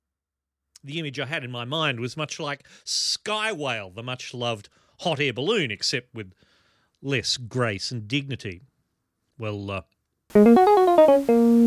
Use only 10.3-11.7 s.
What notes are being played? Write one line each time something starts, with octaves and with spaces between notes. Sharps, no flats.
G#3
A#3
F#4
G#4
F#4
F4
D#4
C#4
A#3